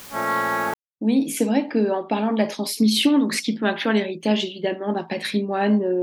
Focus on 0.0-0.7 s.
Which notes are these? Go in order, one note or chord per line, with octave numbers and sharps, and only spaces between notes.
A#2 F3 A3 C#4